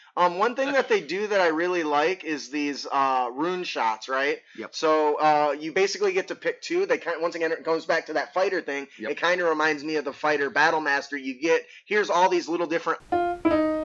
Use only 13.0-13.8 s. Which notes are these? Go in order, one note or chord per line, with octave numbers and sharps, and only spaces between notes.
F4
E4
D#4